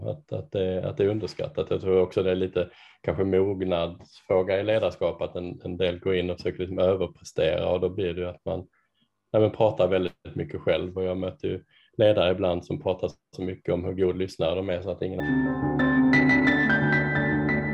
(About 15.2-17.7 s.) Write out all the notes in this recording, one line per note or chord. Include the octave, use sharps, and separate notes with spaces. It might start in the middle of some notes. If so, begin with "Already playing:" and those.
Already playing: D2 A6
C3
C4
D2
C4 A6
C3
D2 B6
D2 B6
D3 A6
A3 G6
D2
B6
A3
D2 A6
D2
A3 B6